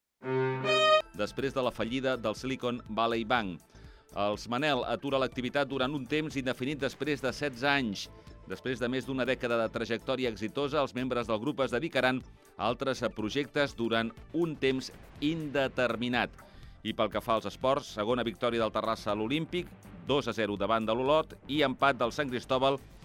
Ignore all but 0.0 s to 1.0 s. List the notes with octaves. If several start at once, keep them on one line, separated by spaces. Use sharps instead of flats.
C3
D#5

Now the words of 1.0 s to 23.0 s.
després de la fallida del Silicon Valley Bank. Els Manel atura l'activitat durant un temps indefinit després de 16 anys. Després de més d'una dècada de trajectòria exitosa, els membres del grup es dedicaran altres projectes durant un temps indeterminat. I pel que fa als esports, segona victòria del Terrassa a l'Olímpic, 2 a 0 davant de l'Olot i empat del Sant Cristóbal